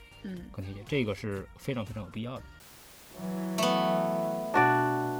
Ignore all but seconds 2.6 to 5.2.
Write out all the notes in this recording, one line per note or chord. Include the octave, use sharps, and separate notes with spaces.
E3 F#3
A3 B3
B2 D4 F#4 D5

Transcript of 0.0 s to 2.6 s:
嗯，更贴切，这个是非常非常有必要的，